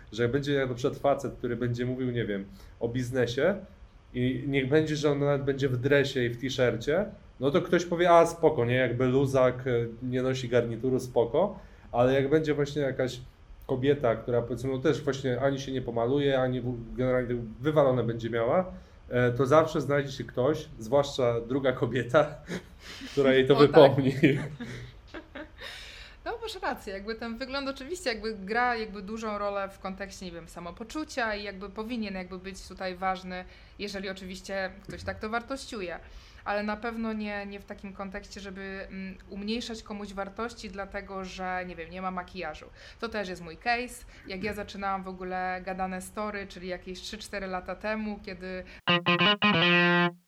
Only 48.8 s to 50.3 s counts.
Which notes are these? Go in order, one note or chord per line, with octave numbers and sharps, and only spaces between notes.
F3
F3
F3
G#3
G#3
E3
F3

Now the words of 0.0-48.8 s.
że będzie jak na przykład facet, który będzie mówił, nie wiem, o biznesie i niech będzie, że on nawet będzie w dresie i w t-shircie, no to ktoś powie, a spoko, nie, jakby luzak, e, nie nosi garnituru, spoko, ale jak będzie właśnie jakaś kobieta, która powiedzmy no też właśnie ani się nie pomaluje, ani generalnie wywalone będzie miała, e, to zawsze znajdzie się ktoś, zwłaszcza druga kobieta, która jej to O, tak. wypomni. No masz rację, jakby ten wygląd oczywiście jakby gra jakby dużą rolę w kontekście, nie wiem, samopoczucia i jakby powinien jakby być tutaj ważny, jeżeli oczywiście ktoś tak to wartościuje. Ale na pewno nie, nie w takim kontekście, żeby mm, umniejszać komuś wartości, dlatego że, nie wiem, nie ma makijażu. To też jest mój case. Jak ja zaczynałam w ogóle gadane story, czyli jakieś 3-4 lata temu, kiedy